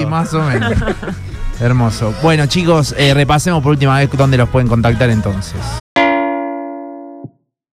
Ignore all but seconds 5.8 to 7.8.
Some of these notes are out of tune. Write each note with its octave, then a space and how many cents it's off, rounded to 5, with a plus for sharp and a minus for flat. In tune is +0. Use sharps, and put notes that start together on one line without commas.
C#4 +40 F4 -35 A#4 +20